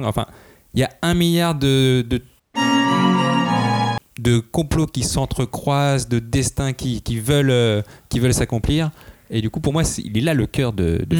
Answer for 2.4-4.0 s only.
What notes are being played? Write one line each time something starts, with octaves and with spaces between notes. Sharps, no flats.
B2 A#3 C#4 A#5
C#3 F#3 A#3 B5
C#3 F3 A#3 A#5
A#2 G#3 B3 G#5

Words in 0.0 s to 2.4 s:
Enfin, il y a un milliard de, de,